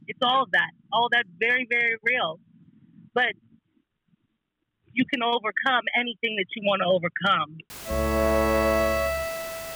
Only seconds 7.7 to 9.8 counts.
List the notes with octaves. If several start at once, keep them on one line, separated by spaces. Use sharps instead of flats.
C#2 A2 C#5 E5